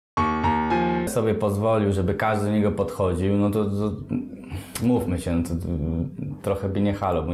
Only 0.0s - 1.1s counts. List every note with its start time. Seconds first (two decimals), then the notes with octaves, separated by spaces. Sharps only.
0.17 D#2 C#6
0.44 D#2 A#5
0.70 F3 G#5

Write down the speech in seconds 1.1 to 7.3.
sobie pozwolił, żeby każdy do niego podchodził, no to, to mówmy się, no to, to trochę by nie halo, bo